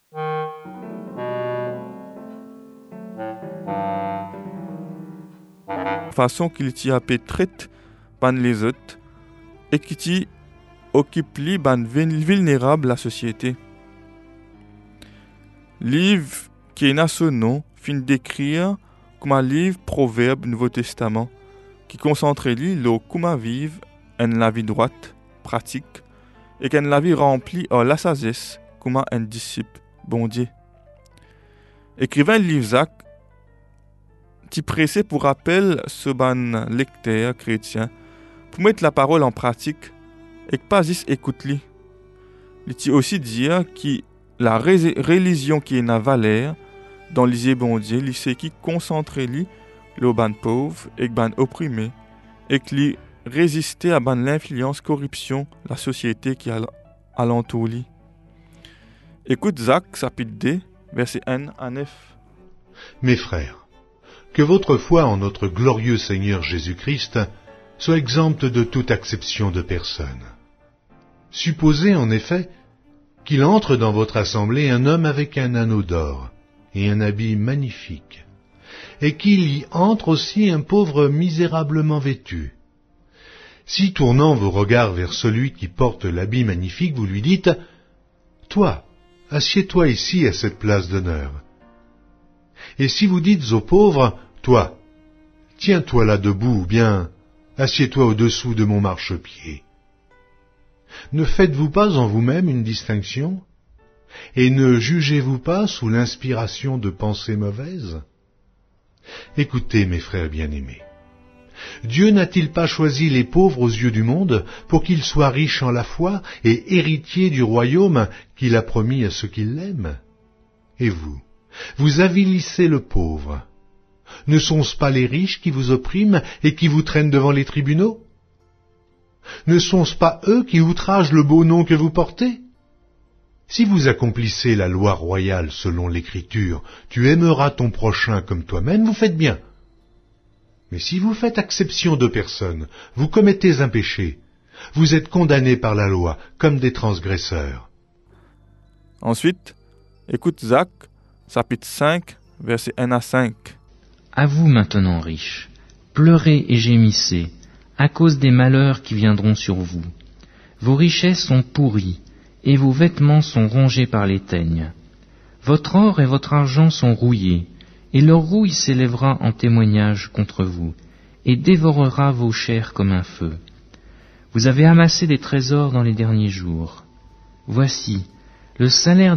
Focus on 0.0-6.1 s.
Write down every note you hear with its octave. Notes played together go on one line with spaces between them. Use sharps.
D#3
D#3 F#3
B3
A3
E3 G3
C4
B2 G3 B3
G3 B3
G3 B3
G3 B3
A3 C4
A3 C4
F#3 A3
A2
E3 G3
G2 D#3 F#3
G3
F#3
E3
D#3
G2 D#3
F#2
G2 E3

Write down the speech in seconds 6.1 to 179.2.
façon qu'il t'y appelle traite ban les autres, et qui t'y occupe li ban vulnérable la société. Livre qui est son nom fin d'écrire comme un livre proverbe Nouveau Testament qui concentre le comment vivre en la vie droite, pratique, et qu'en la vie remplie à la sagesse comme un disciple bon Dieu. Écrivain livre Zach, qui pressé pour rappel ce ban lecteur chrétien pour mettre la parole en pratique et que pas juste écoute-li. Il aussi dire que la religion qui est na valeur dans les bon Dieu, c'est qui concentre li le ban pauvre et ban opprimé et qui résister à ban l'influence corruption la société qui alentour li. Écoute Zach chapitre D verset 1 à 9. Mes frères, que votre foi en notre glorieux Seigneur Jésus-Christ soit exempte de toute acception de personne. Supposez en effet qu'il entre dans votre assemblée un homme avec un anneau d'or et un habit magnifique, et qu'il y entre aussi un pauvre misérablement vêtu. Si tournant vos regards vers celui qui porte l'habit magnifique, vous lui dites Toi, assieds-toi ici à cette place d'honneur. Et si vous dites au pauvre Toi, tiens-toi là debout, ou bien assieds-toi au-dessous de mon marchepied ne faites-vous pas en vous-même une distinction Et ne jugez-vous pas sous l'inspiration de pensées mauvaises? Écoutez, mes frères bien-aimés. Dieu n'a-t-il pas choisi les pauvres aux yeux du monde pour qu'ils soient riches en la foi et héritiers du royaume qu'il a promis à ceux qui l'aiment? Et vous, vous avilissez le pauvre. Ne sont-ce pas les riches qui vous oppriment et qui vous traînent devant les tribunaux? Ne sont-ce pas eux qui outragent le beau nom que vous portez? Si vous accomplissez la loi royale selon l'Écriture, tu aimeras ton prochain comme toi-même, vous faites bien. Mais si vous faites exception de personne, vous commettez un péché, vous êtes condamnés par la loi comme des transgresseurs. Ensuite, écoute Zach, chapitre 5, versets 1 à 5. À vous maintenant, riches, pleurez et gémissez à cause des malheurs qui viendront sur vous. Vos richesses sont pourries, et vos vêtements sont rongés par les teignes. Votre or et votre argent sont rouillés, et leur rouille s'élèvera en témoignage contre vous, et dévorera vos chairs comme un feu. Vous avez amassé des trésors dans les derniers jours. Voici, le salaire